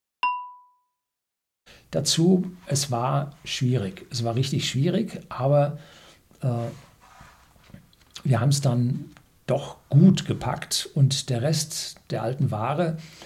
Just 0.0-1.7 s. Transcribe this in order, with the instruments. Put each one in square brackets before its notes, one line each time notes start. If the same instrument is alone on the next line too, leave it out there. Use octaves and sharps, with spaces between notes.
[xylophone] B5